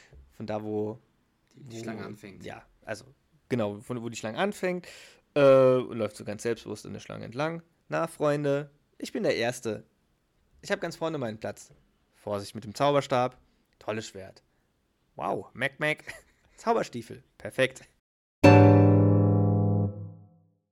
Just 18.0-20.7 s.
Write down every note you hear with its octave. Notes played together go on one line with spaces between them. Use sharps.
G#2 E3 D4 G4 C#5 A5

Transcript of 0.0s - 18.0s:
von da, wo Die, die Schlange anfängt. Ja, also genau, von wo die Schlange anfängt äh, und läuft so ganz selbstbewusst in der Schlange entlang. Na, Freunde, ich bin der Erste. Ich habe ganz vorne meinen Platz. Vorsicht mit dem Zauberstab. Tolles Schwert. Wow, Mac Mac. Zauberstiefel. Perfekt.